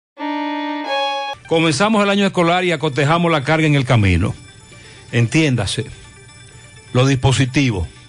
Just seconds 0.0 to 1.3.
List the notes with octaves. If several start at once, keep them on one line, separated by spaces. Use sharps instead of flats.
D4 D#4
C#5 G#5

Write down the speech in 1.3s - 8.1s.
comenzamos el año escolar y acotejamos la carga en el camino. Entiéndase, los dispositivos,